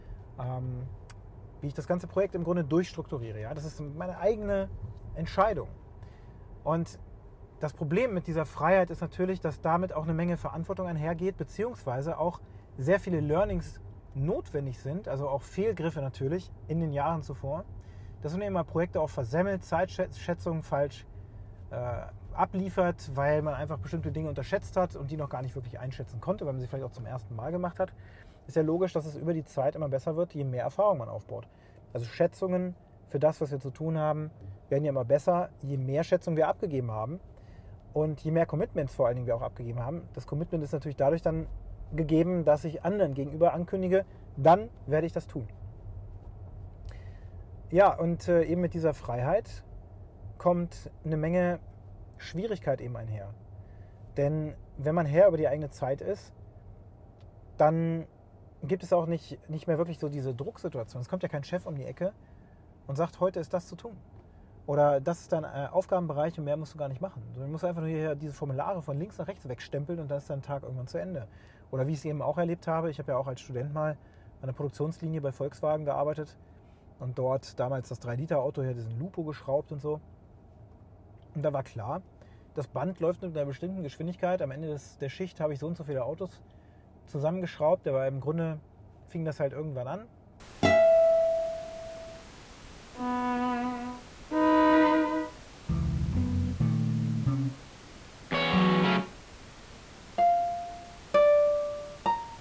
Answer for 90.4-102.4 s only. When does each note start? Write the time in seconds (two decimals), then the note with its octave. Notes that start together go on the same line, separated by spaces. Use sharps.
90.63 E5 F5
92.98 B3
94.33 D#4 B4
95.69 E1 C#2 E3
96.12 F1 F#2 A#2 B3
96.60 A#2 D#3 A3
97.26 C3 C#4
98.32 E2 C#5
98.53 F#3
98.84 C#3 A3 C#4
100.18 F5
101.14 D5
102.06 A#5